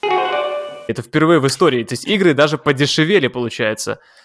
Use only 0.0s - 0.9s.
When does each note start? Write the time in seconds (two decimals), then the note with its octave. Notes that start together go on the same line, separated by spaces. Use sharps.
0.03 G#4
0.11 F#4
0.18 C5
0.25 F#5
0.32 D5